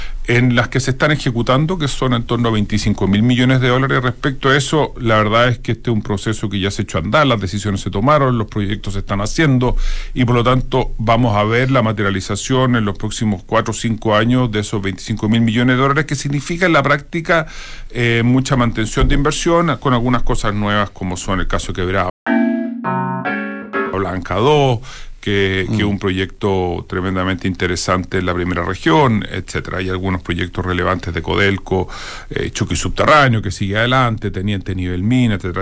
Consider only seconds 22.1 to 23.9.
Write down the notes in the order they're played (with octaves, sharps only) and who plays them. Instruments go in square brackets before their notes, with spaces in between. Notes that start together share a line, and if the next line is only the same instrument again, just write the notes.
[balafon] A#3 C4 C#4 [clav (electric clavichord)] E4
[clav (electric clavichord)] C3 F#3
[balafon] G#3 [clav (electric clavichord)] C#4 G4 A4
[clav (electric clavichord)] A3 C#4 G#4 [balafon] G4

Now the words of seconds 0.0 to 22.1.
en las que se están ejecutando, que son en torno a 25 mil millones de dólares. Respecto a eso, la verdad es que este es un proceso que ya se echó a andar, las decisiones se tomaron, los proyectos se están haciendo y por lo tanto vamos a ver la materialización en los próximos cuatro o cinco años de esos 25 mil millones de dólares, que significa en la práctica eh, mucha mantención de inversión con algunas cosas nuevas como son el caso de Quebrada